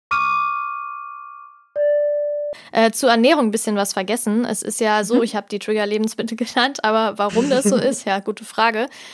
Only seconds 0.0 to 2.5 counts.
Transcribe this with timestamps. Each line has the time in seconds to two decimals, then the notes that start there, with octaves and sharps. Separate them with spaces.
0.11 C#6 D6 F6 D#7
1.76 D5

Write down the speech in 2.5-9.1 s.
äh, zur Ernährung ein bisschen was vergessen. Es ist ja so, mhm. ich habe die Trigger-Lebensmittel genannt, aber warum das so ist, ja, gute Frage.